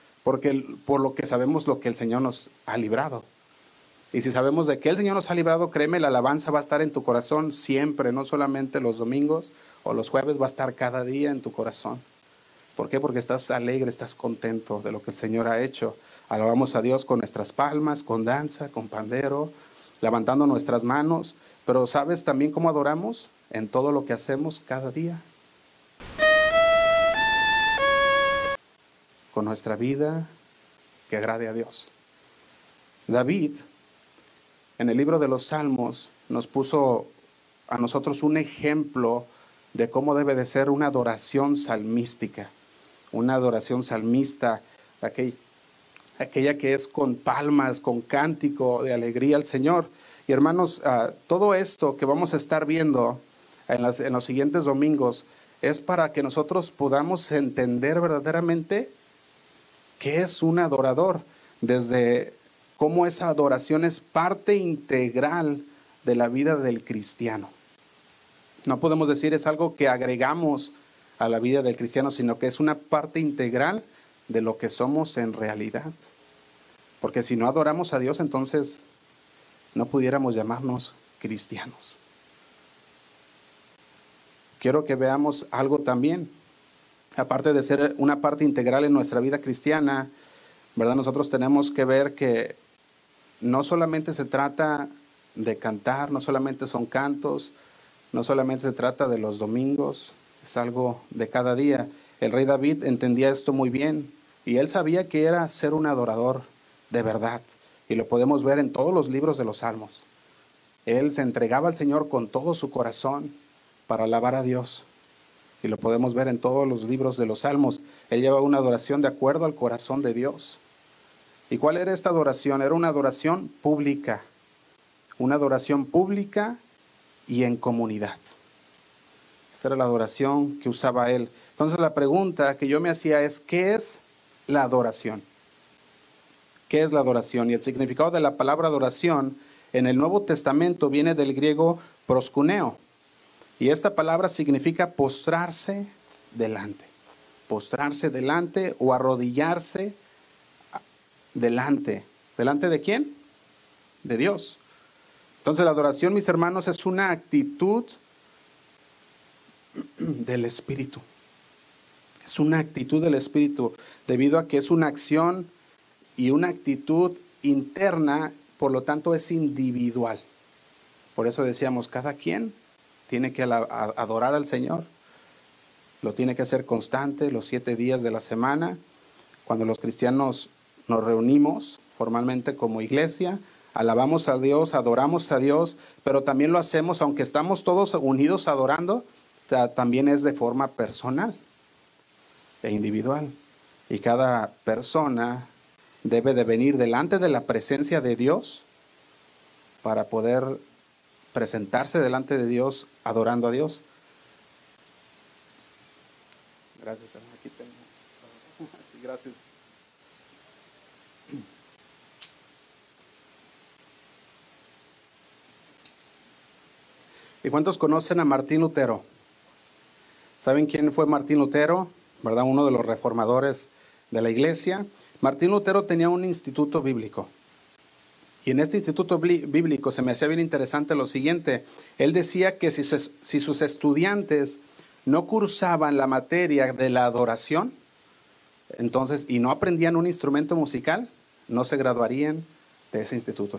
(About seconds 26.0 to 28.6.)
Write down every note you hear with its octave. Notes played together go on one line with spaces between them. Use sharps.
D#5
E5
A5
C#5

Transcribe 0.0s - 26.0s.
porque por lo que sabemos lo que el Señor nos ha librado. Y si sabemos de que el Señor nos ha librado, créeme, la alabanza va a estar en tu corazón siempre, no solamente los domingos o los jueves, va a estar cada día en tu corazón. ¿Por qué? Porque estás alegre, estás contento de lo que el Señor ha hecho. Alabamos a Dios con nuestras palmas, con danza, con pandero, levantando nuestras manos. Pero ¿sabes también cómo adoramos? En todo lo que hacemos cada día.